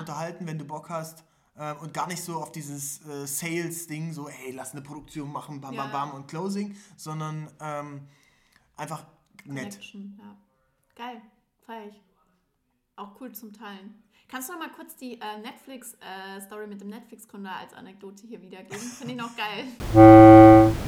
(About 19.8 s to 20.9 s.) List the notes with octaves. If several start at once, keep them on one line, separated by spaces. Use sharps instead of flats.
A2